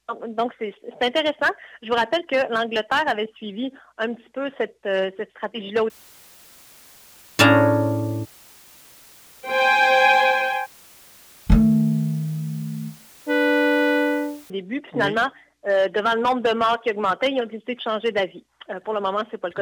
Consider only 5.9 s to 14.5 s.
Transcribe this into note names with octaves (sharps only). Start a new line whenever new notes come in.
A2 C#4 D4 G#4 F5 A#5
C5 G5 G#5
D#3 A3
D4 B4